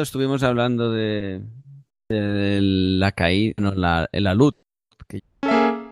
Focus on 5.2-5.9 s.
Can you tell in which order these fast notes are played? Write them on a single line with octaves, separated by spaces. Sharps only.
C#4 A4 E5 A#3 G#4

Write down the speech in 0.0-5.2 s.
estuvimos hablando de, de la caída, no, la, el alud que